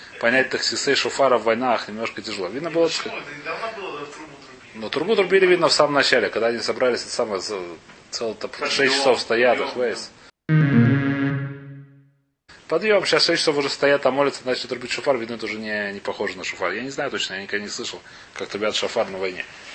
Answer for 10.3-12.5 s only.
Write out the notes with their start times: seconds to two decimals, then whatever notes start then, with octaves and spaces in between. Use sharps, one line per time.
10.49 D#3
10.61 C#3
10.73 A#2
10.85 C#3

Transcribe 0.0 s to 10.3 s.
понять таксисей шафара в войнах немножко тяжело. Видно было, что было в трубу трубили. Но трубу трубили, видно, в самом начале, когда они собрались, это самое, целых 6 часов стоят, их вейс.